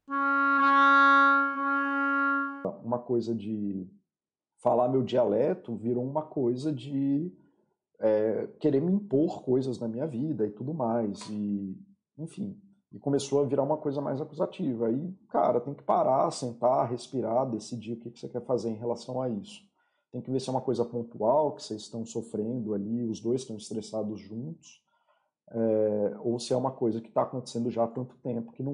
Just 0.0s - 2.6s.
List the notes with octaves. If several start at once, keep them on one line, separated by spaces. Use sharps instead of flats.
C#4
C#4
C#4